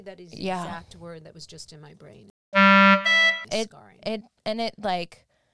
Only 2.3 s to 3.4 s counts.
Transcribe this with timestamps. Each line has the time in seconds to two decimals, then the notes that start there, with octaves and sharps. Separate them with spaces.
2.54 G3
3.05 E5